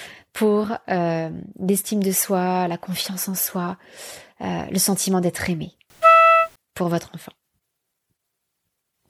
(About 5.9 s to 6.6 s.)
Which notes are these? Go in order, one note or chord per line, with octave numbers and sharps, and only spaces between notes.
E5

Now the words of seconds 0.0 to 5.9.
pour euh, l'estime de soi, la confiance en soi, euh, le sentiment d'être aimé